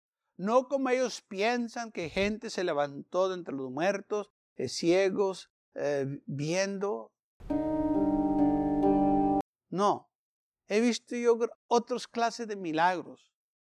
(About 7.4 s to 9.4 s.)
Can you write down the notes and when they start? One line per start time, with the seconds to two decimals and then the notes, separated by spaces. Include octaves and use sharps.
7.50 D3 D#4
7.94 G3
8.38 D3
8.83 G3